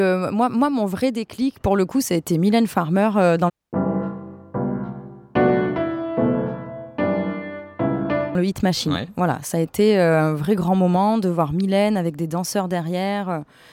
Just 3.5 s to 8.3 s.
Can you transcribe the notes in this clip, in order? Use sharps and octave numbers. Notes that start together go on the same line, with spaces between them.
F#1 F#2 E3 G3
C#2 B2 G3
C#2 B2 F#3 A3 D4 F#4
E4
F#1 E2 B2 A3
F#2 E3 G3 D4
C#2 C#3 G3 E4
D4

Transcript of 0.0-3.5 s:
euh, moi moi mon vrai déclic pour le coup ça a été Mylène Farmer euh, dans